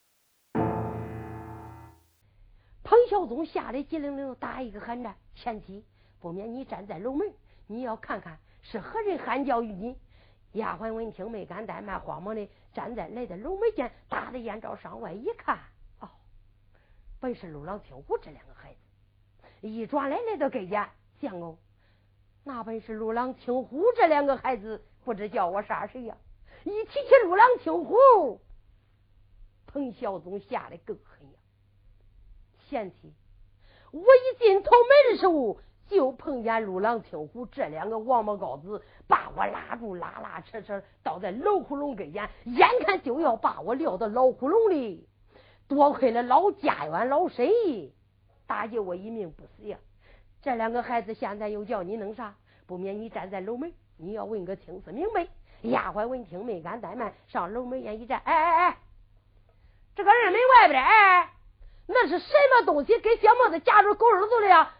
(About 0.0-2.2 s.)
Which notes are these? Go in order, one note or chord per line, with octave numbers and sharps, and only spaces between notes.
A#1 E2 A2 F3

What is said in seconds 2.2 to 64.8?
彭孝宗吓得急灵灵打一个寒战，前妻不免你站在楼门，你要看看是何人喊叫于你。丫鬟闻听没敢怠慢，慌忙的站在来的楼门前，打的眼罩上外一看，哦，本是陆郎、听虎这两个孩子。一转来来到跟前，相公，那本是陆郎、青虎这两个孩子，不知叫我杀谁呀？一提起陆郎、青虎，彭孝宗吓得更狠呀。嫌弃，我一进头门的时候，就碰见陆郎、青虎这两个王八羔子把我拉住，拉拉扯扯，倒在老虎笼跟前，眼看就要把我撂到老虎笼里。多亏了老家园老身，搭救我一命不死呀！这两个孩子现在又叫你弄啥？不免你站在楼门，你要问个清楚明白。丫鬟闻听没敢怠慢，上楼门前一站，哎哎哎，这个二门外边哎。那是什么东西？给小帽子夹住狗耳朵了呀？